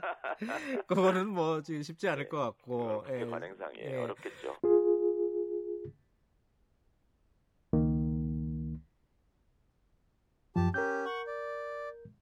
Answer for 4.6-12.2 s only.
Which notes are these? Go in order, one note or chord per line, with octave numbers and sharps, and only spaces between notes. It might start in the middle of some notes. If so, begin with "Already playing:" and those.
F4 G#4
C#2 D#3 A#3
F#2 F3 G4 A5
C#4 G4 A#4 G6
F#5 C#6
D5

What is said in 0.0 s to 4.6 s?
그거는 뭐 지금 쉽지 않을 것 같고. 예. 관행상에 예. 어렵겠죠.